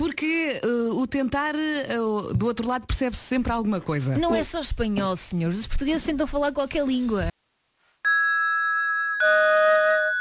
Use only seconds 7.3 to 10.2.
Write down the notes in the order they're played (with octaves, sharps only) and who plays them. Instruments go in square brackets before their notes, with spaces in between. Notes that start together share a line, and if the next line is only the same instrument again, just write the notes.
[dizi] E6 [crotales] G#6
[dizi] D#5 [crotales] F#6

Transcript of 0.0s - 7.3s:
Porque eh, o tentar, eh, o- do outro lado, percebe-se sempre alguma coisa. Não é só espanhol, senhores. Os portugueses tentam falar qualquer língua.